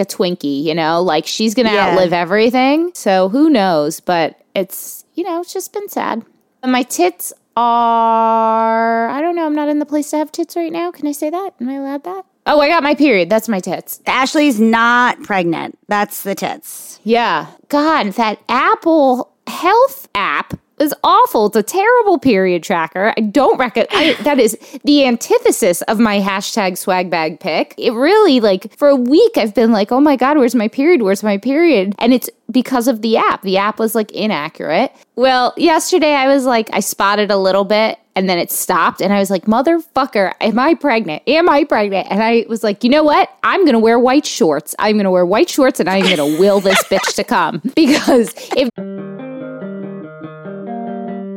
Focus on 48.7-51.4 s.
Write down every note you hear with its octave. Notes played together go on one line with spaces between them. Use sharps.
G3
D#3
C4
D#3
G3
D#3
D#3
D#3
G3
A#3
G3
G3